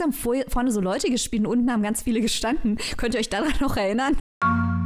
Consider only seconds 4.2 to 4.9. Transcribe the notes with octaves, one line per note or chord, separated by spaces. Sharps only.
F#2 F3 A#3 C#6 F6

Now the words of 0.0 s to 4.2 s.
du, haben vorne so Leute gespielt und unten haben ganz viele gestanden. Könnt ihr euch daran noch erinnern?